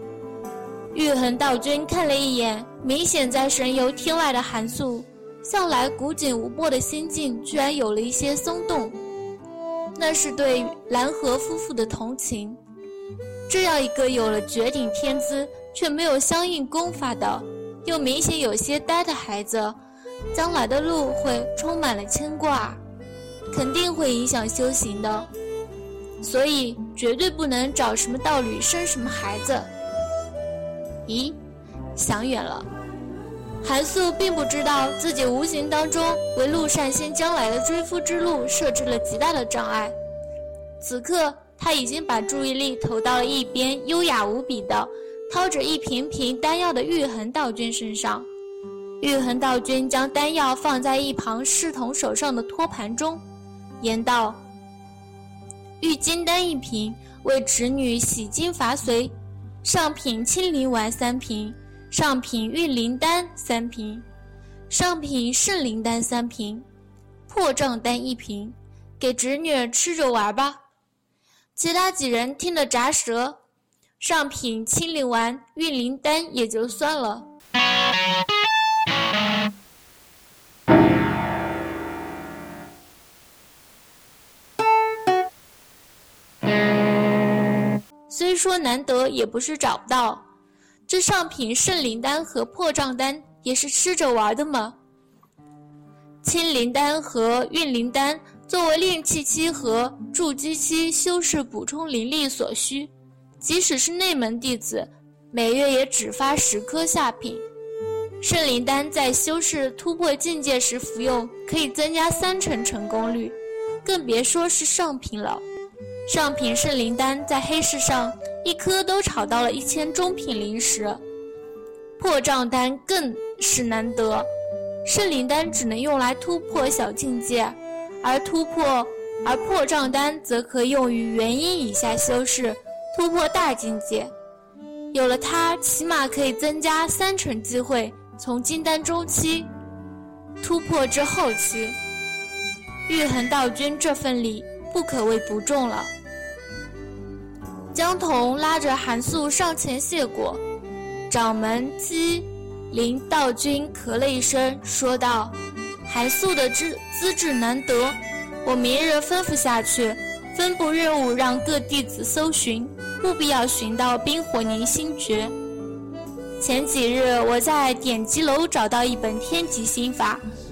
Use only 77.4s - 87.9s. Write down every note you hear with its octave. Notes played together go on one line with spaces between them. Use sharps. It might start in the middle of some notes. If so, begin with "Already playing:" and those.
B3 C#5
C#5 A#5
G#4
A5
E3 C#4
G#3 A3
A#1 E2 G#2 C3
A4
F#4
C2 G#3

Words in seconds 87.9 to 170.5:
虽说难得，也不是找不到。这上品圣灵丹和破障丹也是吃着玩的吗？清灵丹和运灵丹。作为炼气期和筑基期修士补充灵力所需，即使是内门弟子，每月也只发十颗下品。圣灵丹在修士突破境界时服用，可以增加三成成功率，更别说是上品了。上品圣灵丹在黑市上一颗都炒到了一千中品灵石，破障丹更是难得。圣灵丹只能用来突破小境界。而突破，而破障丹则可用于元婴以下修士突破大境界。有了它，起码可以增加三成机会从金丹中期突破至后期。玉衡道君这份礼不可谓不重了。江童拉着韩素上前谢过，掌门姬灵道君咳了一声，说道。韩素的资资质难得，我明日吩咐下去，分部任务让各弟子搜寻，务必要寻到冰火凝心诀。前几日我在典籍楼找到一本天级心法——